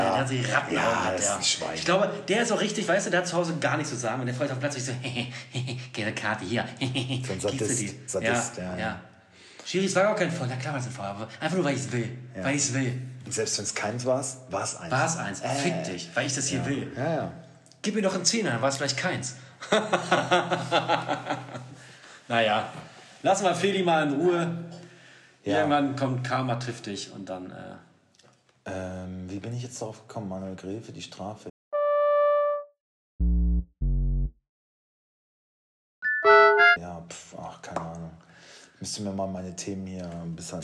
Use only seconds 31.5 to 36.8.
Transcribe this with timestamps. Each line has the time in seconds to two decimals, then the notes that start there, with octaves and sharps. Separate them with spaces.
31.74 D5
33.20 A#1
33.81 F#1
36.02 F#6 A6
36.25 G#4 E5 A5 F#6
36.58 F5 F#6 G#6 C7